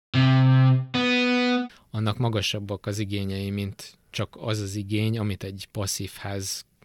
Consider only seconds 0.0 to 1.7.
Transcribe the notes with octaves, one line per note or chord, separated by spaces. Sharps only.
C3
B3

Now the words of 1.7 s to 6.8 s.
annak magasabbak az igényei, mint csak az az igény, amit egy passzív ház